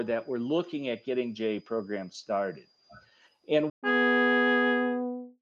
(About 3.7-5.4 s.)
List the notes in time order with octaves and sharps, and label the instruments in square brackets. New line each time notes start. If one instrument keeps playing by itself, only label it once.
[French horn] B3 [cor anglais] G#4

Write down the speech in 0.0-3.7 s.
that were looking at getting JA programs started. And